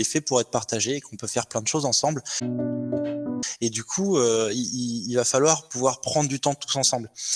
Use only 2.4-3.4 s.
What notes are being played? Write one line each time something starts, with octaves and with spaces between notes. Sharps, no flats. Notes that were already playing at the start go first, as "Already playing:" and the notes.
Already playing: B2 D4
D4
D4
B3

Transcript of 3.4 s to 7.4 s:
Et du coup il, il, va falloir pouvoir prendre du temps tous ensemble.